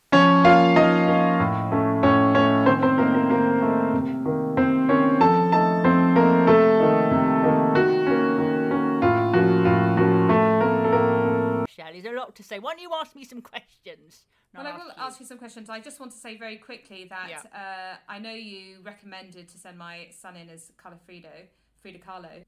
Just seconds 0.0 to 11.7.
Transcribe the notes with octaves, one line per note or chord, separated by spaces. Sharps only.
F3 C#4 C#5
A#3 C#4 F4 F5
F3 D#4 D#5
A#3 C#4
A2
A3 C#4
A2 C#4 C#5
A3 C#4 C#5
D#3 C4 C5
C4 C5
A3 A#3 D#4 A#4
A#3 A#4
D#3 A#3 A#4
A3 D#4
C3
D#3 A#3
C3 C4 C5
D#3 A#3 C#4 C#5
F3 A4 A5
A3 D#4 A4 A5
F3 C4 C5
A3 A#3 D#4 A#4
C3 A3 A4
D#3 A#3 D#4
C3
D#3 A#3 D#4
D#3 F#4
A#3 C#4
D#3
A#3 C#4
A2 F4
F3 A#3 C#4 F#4
A2 F4
F3 A#3 C#4 F#4
A2 A3 A4
A3 A#3 C4 A#4
A4
A2 A#3 A#4
A3 C4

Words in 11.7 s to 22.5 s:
Shirley? There's a lot to say. Why don't you ask me some questions? Well, I will ask you some questions. I just want to say very quickly that uh, I know you recommended to send my son in as Carla Frido, Frida Kahlo.